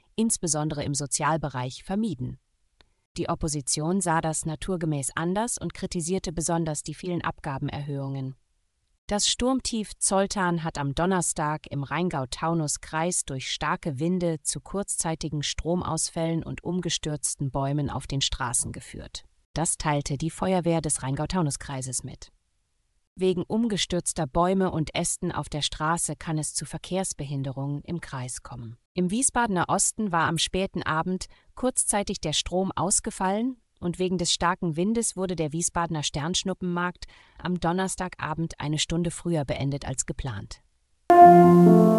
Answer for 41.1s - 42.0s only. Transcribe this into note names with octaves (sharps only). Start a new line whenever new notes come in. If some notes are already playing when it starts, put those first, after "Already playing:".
Already playing: F4 F5
F3
F3
A3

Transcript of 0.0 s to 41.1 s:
insbesondere im Sozialbereich, vermieden. Die Opposition sah das naturgemäß anders und kritisierte besonders die vielen Abgabenerhöhungen. Das Sturmtief Zoltan hat am Donnerstag im Rheingau-Taunus-Kreis durch starke Winde zu kurzzeitigen Stromausfällen und umgestürzten Bäumen auf den Straßen geführt. Das teilte die Feuerwehr des Rheingau-Taunus-Kreises mit. Wegen umgestürzter Bäume und Ästen auf der Straße kann es zu Verkehrsbehinderungen im Kreis kommen. Im Wiesbadener Osten war am späten Abend kurzzeitig der Strom ausgefallen und wegen des starken Windes wurde der Wiesbadener Sternschnuppenmarkt am Donnerstagabend eine Stunde früher beendet als geplant.